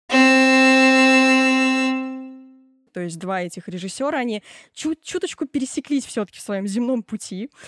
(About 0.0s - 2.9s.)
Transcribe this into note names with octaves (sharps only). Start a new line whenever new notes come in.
C4 E6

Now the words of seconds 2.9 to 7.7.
то есть два этих режиссера, они чуть чуточку пересеклись все-таки в своем земном пути,